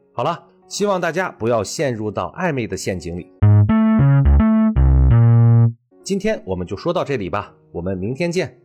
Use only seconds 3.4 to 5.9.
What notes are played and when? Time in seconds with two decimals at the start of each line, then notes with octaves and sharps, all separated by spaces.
3.43 G#2
3.69 A3
3.99 C#3
4.25 C#2
4.40 A3
4.76 C2
5.11 A#2